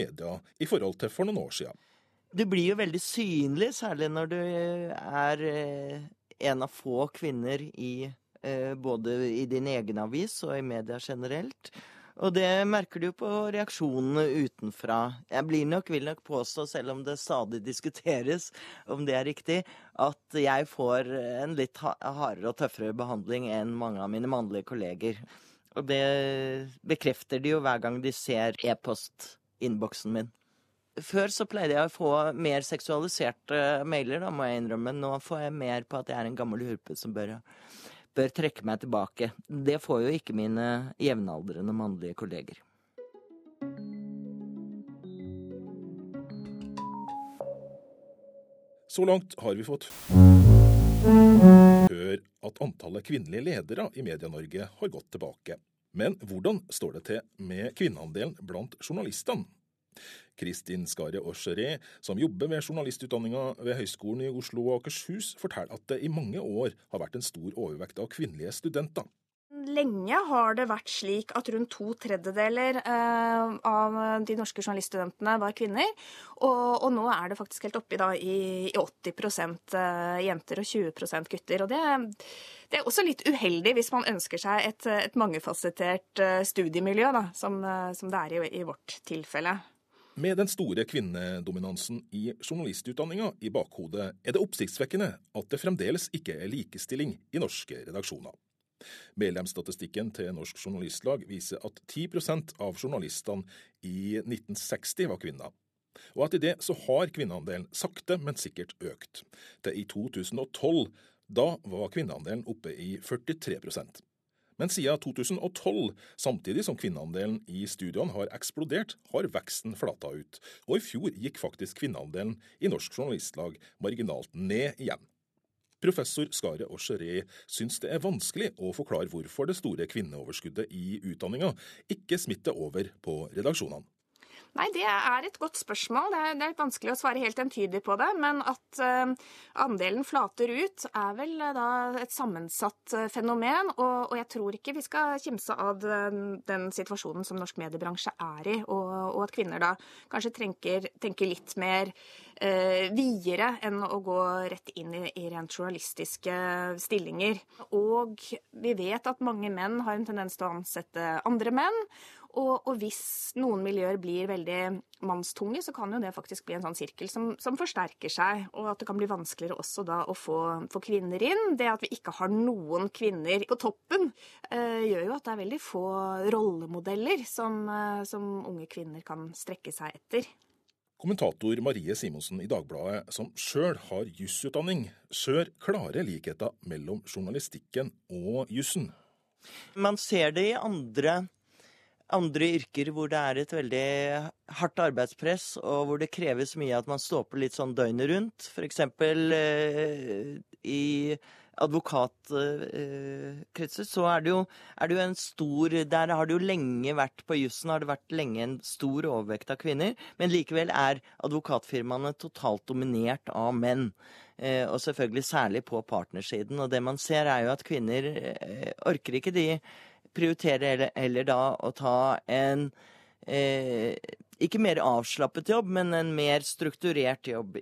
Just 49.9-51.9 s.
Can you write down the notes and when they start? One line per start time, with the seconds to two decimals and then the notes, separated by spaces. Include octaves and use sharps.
50.10 F#2
50.45 A1
51.03 A3
51.39 F#3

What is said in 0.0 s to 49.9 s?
media i forhold til for noen år siden. Du blir jo veldig synlig, særlig når du er eh, en av få kvinner i eh, både i din egen avis og i media generelt. Og det merker du jo på reaksjonene utenfra. Jeg blir nok, vil nok påstå, selv om det stadig diskuteres om det er riktig, at jeg får en litt hardere og tøffere behandling enn mange av mine mannlige kolleger. Og det bekrefter de jo hver gang de ser e-postinnboksen min. Før så pleide jeg å få mer seksualiserte mailer, da må jeg innrømme. Nå får jeg mer på at jeg er en gammel hurpe som bør bør trekke meg tilbake. Det får jo ikke mine jevnaldrende mannlige kolleger. Så langt har vi fått